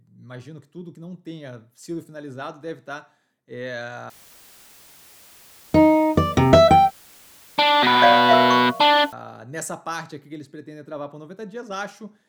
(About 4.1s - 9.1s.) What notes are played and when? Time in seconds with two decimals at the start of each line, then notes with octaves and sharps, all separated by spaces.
5.74 D#4
6.17 D5
6.37 C3
6.53 E5
6.71 G5
7.59 D4
7.83 B2 B4
8.02 C#5 D5 F5
8.29 A#4 E5 F5
8.51 C#6
8.80 D4 A5